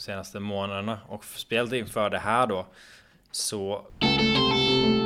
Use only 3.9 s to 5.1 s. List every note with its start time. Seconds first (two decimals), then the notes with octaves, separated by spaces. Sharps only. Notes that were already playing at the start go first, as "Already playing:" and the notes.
4.03 C#2 A4
4.19 A3 A4
4.34 C3 C5
4.51 C3 A4
4.67 C3
4.83 A3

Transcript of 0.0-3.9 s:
senaste månaderna och speciellt inför det här då så,